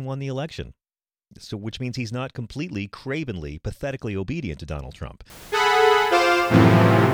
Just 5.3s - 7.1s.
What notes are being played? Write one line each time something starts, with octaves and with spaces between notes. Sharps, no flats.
G#4 A4 F#5 B5
F4 C5 F5 D6 E7
F#2 A2 C3 E3 F3